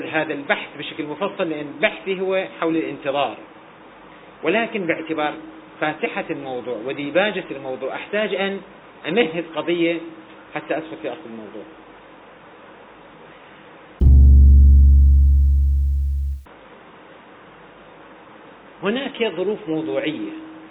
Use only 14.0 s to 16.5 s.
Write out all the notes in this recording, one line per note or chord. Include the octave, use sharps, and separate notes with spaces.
C#2 A#2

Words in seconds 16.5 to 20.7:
هناك ظروف موضوعية